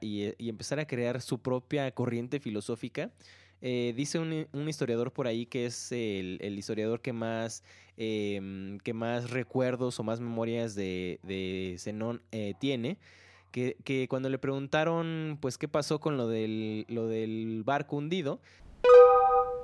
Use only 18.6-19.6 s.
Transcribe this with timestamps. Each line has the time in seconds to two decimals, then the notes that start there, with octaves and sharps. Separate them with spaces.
18.84 B4
18.89 D#6
18.94 G5